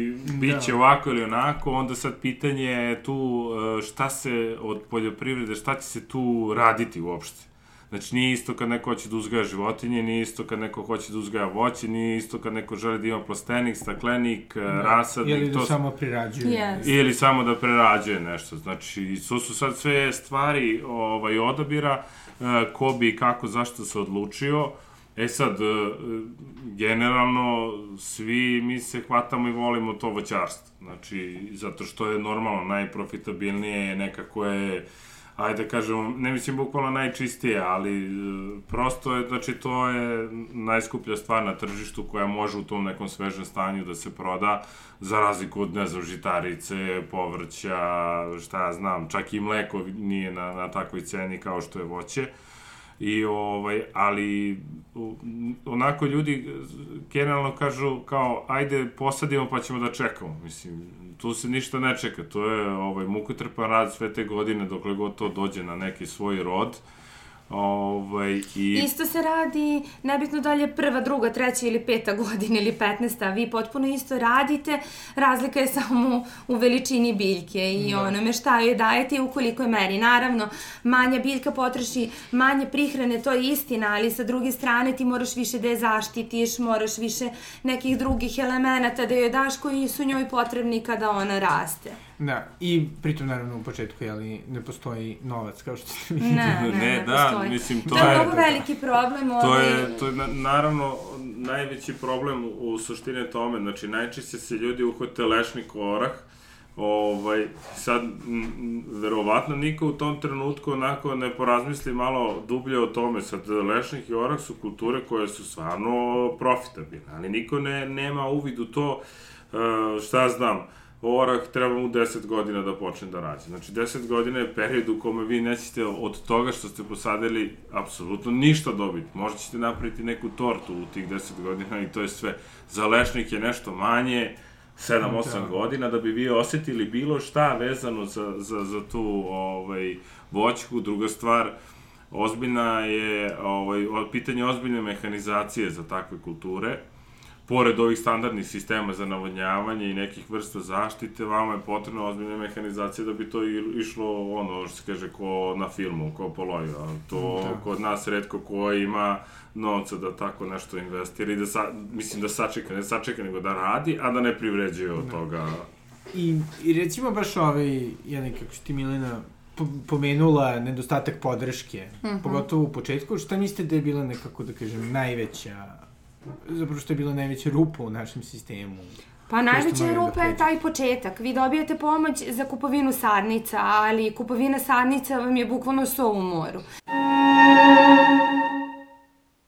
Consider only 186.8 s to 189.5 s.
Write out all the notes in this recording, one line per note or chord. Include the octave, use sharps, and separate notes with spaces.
C#4 A#5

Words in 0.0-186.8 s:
bit će da. ovako ili onako, onda sad pitanje je tu šta se od poljoprivrede, šta će se tu raditi uopšte. Znači, nije isto kad neko hoće da uzgaja životinje, nije isto kad neko hoće da uzgaja voće, nije isto kad neko želi da ima plastenik, staklenik, da. rasadnik. Ili da to... samo prerađuje. Yes. Ili samo da prerađuje nešto. Znači, to su sad sve stvari ovaj, odabira eh, ko bi i kako, zašto se odlučio. E sad, eh, generalno, svi mi se hvatamo i volimo to voćarstvo. Znači, zato što je normalno najprofitabilnije, nekako je ajde da kažem, ne mislim bukvalno najčistije, ali e, prosto je, znači to je najskuplja stvar na tržištu koja može u tom nekom svežem stanju da se proda, za razliku od, ne znam, žitarice, povrća, šta ja znam, čak i mleko nije na, na takvoj ceni kao što je voće. I ovaj, ali onako ljudi generalno kažu kao ajde posadimo pa ćemo da čekamo. Mislim, tu se ništa ne čeka, to je ovaj, mukotrpan rad sve te godine dokle god to dođe na neki svoj rod. Ovaj, i... Isto se radi, nebitno da li je prva, druga, treća ili peta godina ili petnesta, vi potpuno isto radite, razlika je samo u veličini biljke i da. onome šta joj dajete i u kolikoj meri. Naravno, manja biljka potroši manje prihrane, to je istina, ali sa druge strane ti moraš više da je zaštitiš, moraš više nekih drugih elemenata da joj daš koji su njoj potrebni kada ona raste. Da, i pritom naravno u početku, jeli, ne postoji novac, kao što ste mi ne, ne, ne, ne, da, postoji. mislim, to, to je... mnogo veliki problem. To ovaj... je, to je na, naravno najveći problem u suštine tome, znači najčešće se ljudi uhvate lešnik orah, ovaj, sad, m, verovatno niko u tom trenutku onako ne porazmisli malo dublje o tome, sad lešnik i orah su kulture koje su stvarno profitabilne, ali niko ne, nema uvid u to, uh, šta znam, orah treba mu 10 godina da počne da rađe. Znači 10 godina je period u kome vi nećete od toga što ste posadili apsolutno ništa dobiti. Možda ćete napraviti neku tortu u tih 10 godina i to je sve. Za lešnik je nešto manje, 7-8 da. godina da bi vi osetili bilo šta vezano za, za, za tu ovaj, voćku. Druga stvar, ozbiljna je ovaj, pitanje ozbiljne mehanizacije za takve kulture pored ovih standardnih sistema za navodnjavanje i nekih vrsta zaštite, vama je potrebna ozbiljna mehanizacija da bi to išlo, ono, što se kaže, ko na filmu, ko po loju. To da. kod nas redko ko ima novca da tako nešto investira i da, sa, mislim, da sačeka, ne sačeka, nego da radi, a da ne privređuje od da. toga. I, I recimo baš ovaj, jedan, kako što ti Milena pomenula nedostatak podrške, mm -hmm. pogotovo u početku, šta mislite da je bila nekako, da kažem, najveća zapravo što je bila najveća rupa u našem sistemu. Pa najveća rupa da je taj početak. Vi dobijete pomoć za kupovinu sadnica, ali kupovina sadnica vam je bukvalno so u moru.